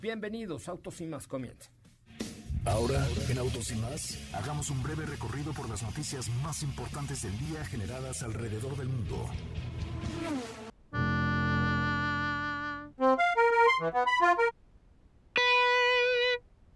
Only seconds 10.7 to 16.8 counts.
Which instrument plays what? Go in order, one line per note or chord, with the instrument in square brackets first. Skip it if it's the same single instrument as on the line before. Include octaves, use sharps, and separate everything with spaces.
[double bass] F1 [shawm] D4
[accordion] C4
F5
A#4
A#4
C6
E3
B3
B5
F4
A#4
[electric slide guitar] B4